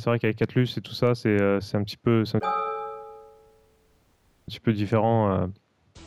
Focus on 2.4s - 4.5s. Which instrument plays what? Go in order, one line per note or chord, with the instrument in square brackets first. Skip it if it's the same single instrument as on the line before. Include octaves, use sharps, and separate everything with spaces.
[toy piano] A4 C#5 G#5 D#6 E6